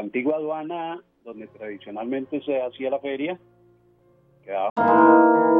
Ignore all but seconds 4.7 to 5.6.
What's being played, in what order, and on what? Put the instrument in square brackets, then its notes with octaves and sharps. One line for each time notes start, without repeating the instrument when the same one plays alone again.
[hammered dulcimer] G#2 E3 A#3
G#3
A#3
E3